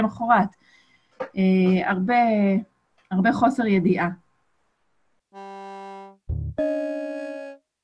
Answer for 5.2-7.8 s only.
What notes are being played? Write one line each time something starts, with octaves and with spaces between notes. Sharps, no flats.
G3
D#2 A2 D3
C#4 D4 D#5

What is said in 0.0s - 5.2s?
למחרת. הרבה, הרבה חוסר ידיעה.